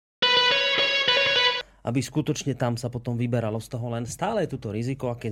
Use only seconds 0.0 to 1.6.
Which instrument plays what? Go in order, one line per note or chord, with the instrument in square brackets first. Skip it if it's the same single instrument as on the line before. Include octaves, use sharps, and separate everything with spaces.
[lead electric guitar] B4
B4
C#5
C#5
B4
C#5
C#5
B4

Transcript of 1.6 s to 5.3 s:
aby skutočne tam sa potom vyberalo z toho len stále je tuto riziko, a keď